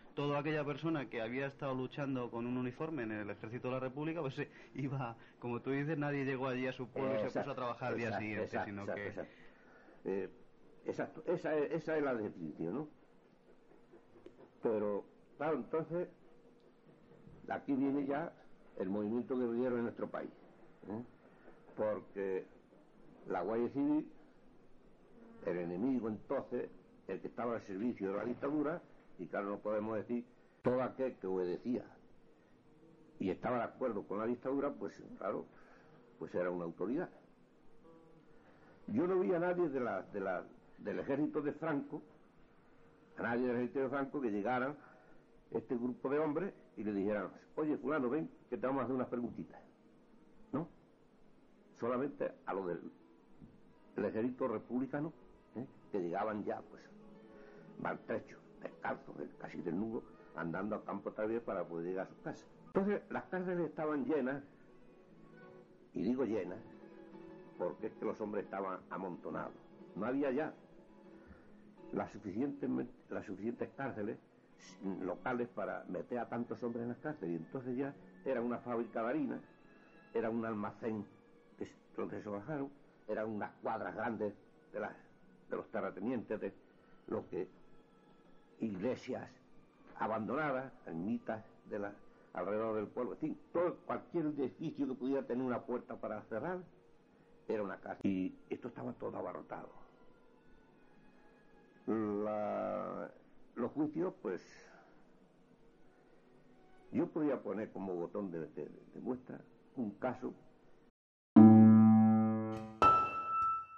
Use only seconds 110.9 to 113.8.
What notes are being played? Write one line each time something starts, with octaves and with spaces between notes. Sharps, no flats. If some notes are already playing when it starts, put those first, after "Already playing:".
A2
E6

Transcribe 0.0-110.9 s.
toda aquella persona que había estado luchando con un uniforme en el ejército de la República, pues iba, como tú dices, nadie llegó allí a su pueblo y se puso a trabajar al día siguiente, sino que... Eh, exacto, esa es, esa es la definición, ¿no? Pero, claro, entonces, aquí viene ya el movimiento guerrillero en nuestro país. ¿eh? Porque la Guardia Civil, el enemigo entonces, el que estaba al servicio de la dictadura, y claro, no podemos decir todo aquel que obedecía y estaba de acuerdo con la dictadura, pues claro, pues era una autoridad. Yo no vi a nadie del ejército de Franco a nadie del ejército de Franco que llegaran este grupo de hombres y le dijeran, oye, fulano, ven, que te vamos a hacer unas preguntitas. ¿No? Solamente a lo del ejército republicano, ¿eh? que llegaban ya, pues, maltrechos, descalzos, casi desnudos, andando a campo vez para poder llegar a sus casas. Entonces, las cárceles estaban llenas, y digo llenas, porque es que los hombres estaban amontonados. No había ya las suficientes, las suficientes cárceles locales para meter a tantos hombres en las cárceles. Y entonces ya era una fábrica de harina, era un almacén que, donde se bajaron, eran unas cuadras grandes de, de los terratenientes, de lo que iglesias abandonadas, ermitas de la, alrededor del pueblo, en fin, todo, cualquier edificio que pudiera tener una puerta para cerrar era una casa. Y esto estaba todo abarrotado juicios, pues yo podría poner como botón de, muestra un caso